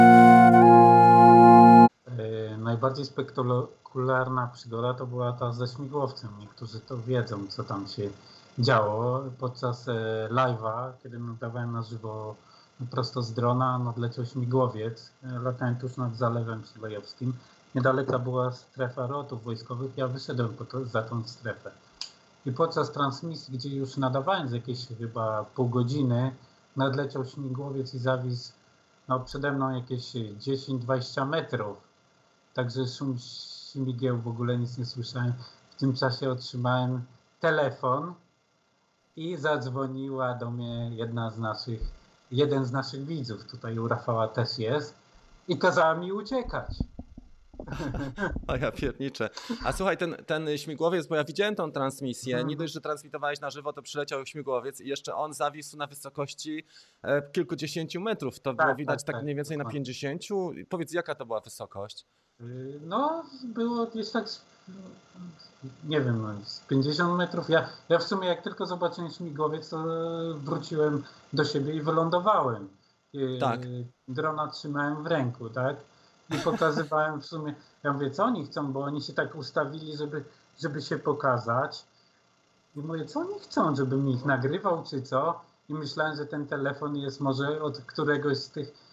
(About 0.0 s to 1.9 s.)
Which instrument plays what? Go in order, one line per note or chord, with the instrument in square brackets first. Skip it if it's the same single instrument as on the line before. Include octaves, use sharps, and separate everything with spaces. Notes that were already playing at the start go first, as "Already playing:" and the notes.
Already playing: [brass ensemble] A#2 F3 A#3 F4 [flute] F#5
[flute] F#5
G#5